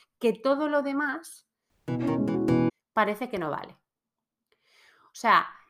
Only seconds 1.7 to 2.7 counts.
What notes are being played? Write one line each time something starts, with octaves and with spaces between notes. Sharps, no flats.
B2 E3
D#3 C#4
G#3
E3
F#4
B2 E3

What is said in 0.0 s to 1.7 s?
que todo lo demás